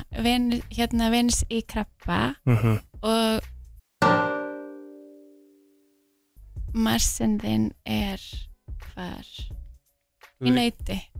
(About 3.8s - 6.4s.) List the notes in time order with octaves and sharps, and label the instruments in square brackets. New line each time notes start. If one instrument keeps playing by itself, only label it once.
[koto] D4 G4 A#4 C5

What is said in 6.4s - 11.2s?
Marsin þinn er hvar? Í nauti